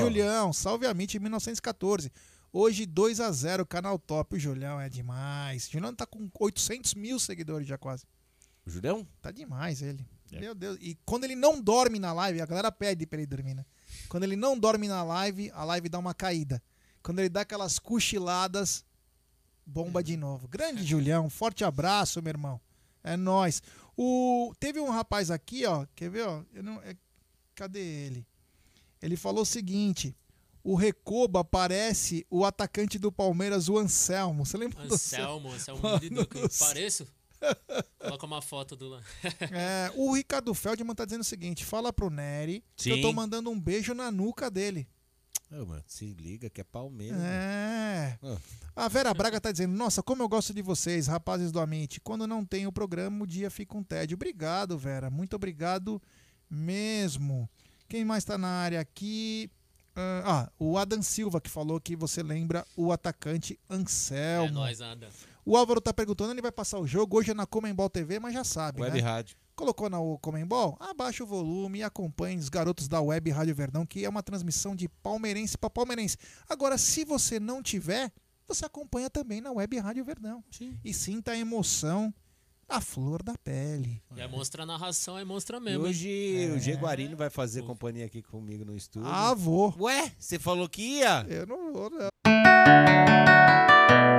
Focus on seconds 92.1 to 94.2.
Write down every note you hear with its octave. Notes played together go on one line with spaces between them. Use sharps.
A3
F#4
D3
F#3
A3
F#4
E4
D5
B2